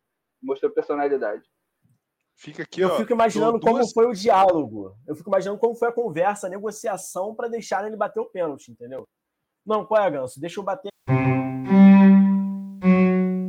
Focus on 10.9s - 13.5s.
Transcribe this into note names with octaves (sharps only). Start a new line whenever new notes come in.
C3
G3
F#3